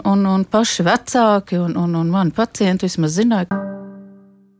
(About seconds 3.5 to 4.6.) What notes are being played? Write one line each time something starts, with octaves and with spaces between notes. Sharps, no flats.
G3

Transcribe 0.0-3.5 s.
un, un paši vecāki un, un, un mani pacienti vismaz zināja,